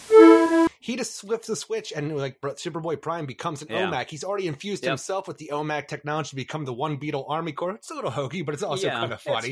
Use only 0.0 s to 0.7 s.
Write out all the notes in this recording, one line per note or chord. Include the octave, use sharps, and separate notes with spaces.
A4
E4
E4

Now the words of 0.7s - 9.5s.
He just flips a switch and like Superboy Prime becomes an Yeah. OMAC. He's already infused Yep. himself with the OMAC technology to become the One Beetle Army Corps. It's a little hokey, but it's also yeah, kind of funny.